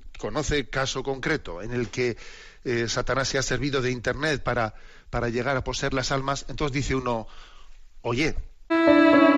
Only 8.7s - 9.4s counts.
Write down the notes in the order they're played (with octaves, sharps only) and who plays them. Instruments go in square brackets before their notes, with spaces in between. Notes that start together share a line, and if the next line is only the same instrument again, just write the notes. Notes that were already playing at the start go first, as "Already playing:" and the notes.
Already playing: [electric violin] E4
[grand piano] D4 D5
C#4 C#5